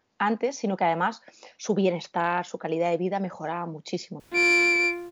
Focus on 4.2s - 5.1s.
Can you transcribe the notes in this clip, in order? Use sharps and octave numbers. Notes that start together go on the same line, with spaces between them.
F4 D7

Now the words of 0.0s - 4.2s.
antes, sino que además su bienestar, su calidad de vida mejoraba muchísimo.